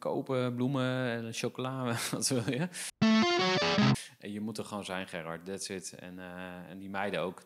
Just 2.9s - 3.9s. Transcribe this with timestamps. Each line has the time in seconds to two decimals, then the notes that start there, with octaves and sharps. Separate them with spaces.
3.02 A3
3.22 F4
3.39 F#4 C#5
3.57 G#4 D5
3.79 C3 G#3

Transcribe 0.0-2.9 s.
Kopen, bloemen, en chocola, wat wil je?